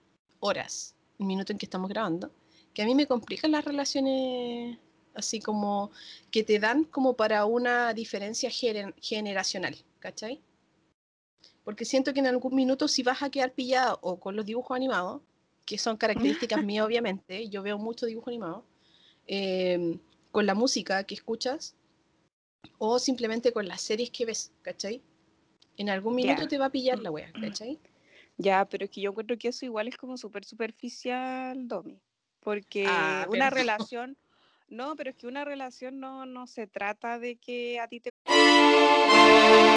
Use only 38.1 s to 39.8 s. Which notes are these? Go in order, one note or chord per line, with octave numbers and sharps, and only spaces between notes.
D4 F4 A4 B5
A3 D4 F4 A4 C6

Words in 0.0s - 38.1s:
horas, el minuto en que estamos grabando, que a mí me complican las relaciones así como que te dan como para una diferencia generacional, ¿cachai? Porque siento que en algún minuto si vas a quedar pillado o con los dibujos animados, que son características mías, obviamente, yo veo mucho dibujo animado, em, con la música que escuchas o simplemente con las series que ves, ¿cachai? En algún minuto te va a pillar la wea, ¿cachai? Ya, pero es que yo encuentro que eso igual es como súper superficial, Domi. Porque ah, una relación, no, pero es que una relación no, no se trata de que a ti te